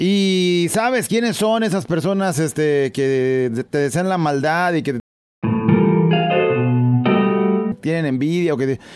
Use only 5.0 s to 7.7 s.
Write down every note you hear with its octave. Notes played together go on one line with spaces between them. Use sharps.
A2
E3 G3 F4 A4 A#4
G#4 F5
F#4 A4 C5 D#5
B2
G3 A3 F#4 G4 D#5